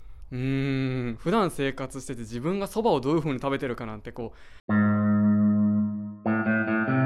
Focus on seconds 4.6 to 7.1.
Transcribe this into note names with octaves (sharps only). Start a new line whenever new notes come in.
G#2
A2
A2
A2
C3